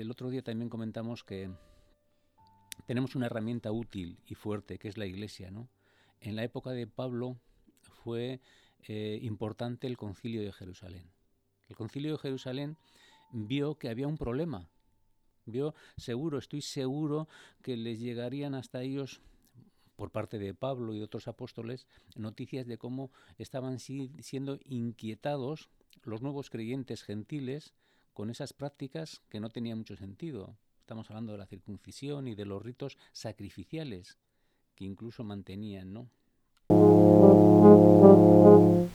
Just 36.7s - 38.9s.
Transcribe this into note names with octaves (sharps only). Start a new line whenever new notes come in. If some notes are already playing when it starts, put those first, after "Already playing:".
Already playing: G#2 F3
G#3
G3
G#3
G3
G#3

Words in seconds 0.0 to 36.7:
el otro día también comentamos que tenemos una herramienta útil y fuerte, que es la Iglesia. ¿no? En la época de Pablo fue eh, importante el concilio de Jerusalén. El concilio de Jerusalén vio que había un problema. Vio seguro, estoy seguro que les llegarían hasta ellos por parte de Pablo y otros apóstoles noticias de cómo estaban siendo inquietados los nuevos creyentes gentiles con esas prácticas que no tenían mucho sentido. Estamos hablando de la circuncisión y de los ritos sacrificiales que incluso mantenían, ¿no?